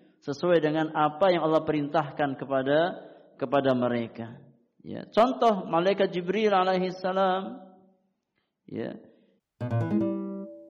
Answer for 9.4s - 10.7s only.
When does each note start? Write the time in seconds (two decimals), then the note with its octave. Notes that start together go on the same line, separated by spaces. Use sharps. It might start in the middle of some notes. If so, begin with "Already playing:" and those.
9.61 B2
9.71 A#2
9.81 E3
9.91 G#3
10.01 G3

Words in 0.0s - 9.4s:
sesuai dengan apa yang Allah perintahkan kepada kepada mereka. Ya, contoh malaikat Jibril alaihi salam ya